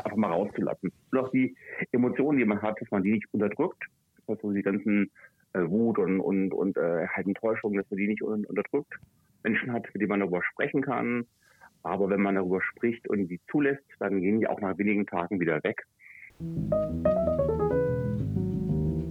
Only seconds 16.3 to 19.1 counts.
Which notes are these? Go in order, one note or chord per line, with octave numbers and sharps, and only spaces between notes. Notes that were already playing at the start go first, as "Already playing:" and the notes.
E3
G#1
D#3 D#5
E2
F#3 D#5
E5
E2
D#5
D#2 C#5
A4
E3
G#4
C#3 B4
E1
G#2
G#1
F#3
G#1
D#2
E3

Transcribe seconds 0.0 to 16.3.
einfach mal rauszulassen. Und auch die Emotionen, die man hat, dass man die nicht unterdrückt. Also die ganzen Wut und, und, und äh, halt Enttäuschung, dass man die nicht unterdrückt. Menschen hat, mit denen man darüber sprechen kann. Aber wenn man darüber spricht und die zulässt, dann gehen die auch nach wenigen Tagen wieder weg.